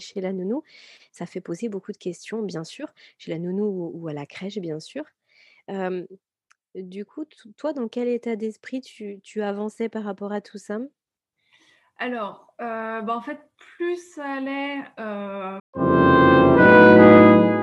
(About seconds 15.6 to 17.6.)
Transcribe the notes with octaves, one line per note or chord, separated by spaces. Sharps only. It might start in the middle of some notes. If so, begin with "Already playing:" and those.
F#1 F2 C3 E3 G3 C5
A2 F#3 B3 D#4 B4
G#4